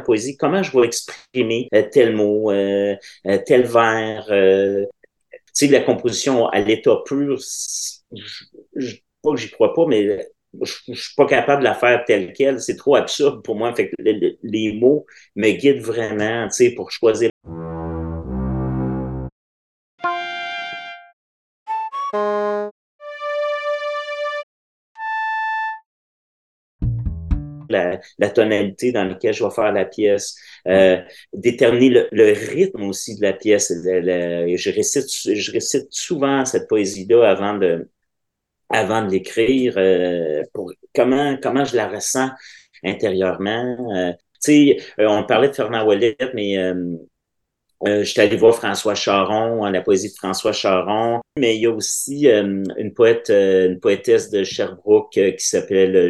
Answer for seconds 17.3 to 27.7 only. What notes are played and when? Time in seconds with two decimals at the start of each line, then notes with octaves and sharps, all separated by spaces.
17.46 E2
18.26 C2
20.04 F4 F5 G5
21.68 A5
21.92 C#6
22.13 G#3 C6
22.99 D5
24.98 A5
26.82 A#1
27.06 E2
27.31 D3